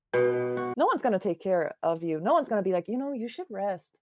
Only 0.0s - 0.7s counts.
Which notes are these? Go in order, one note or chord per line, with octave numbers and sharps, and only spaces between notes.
B2 B4
F#4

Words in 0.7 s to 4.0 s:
No one's going to take care of you. No one's going to be like you know you should rest.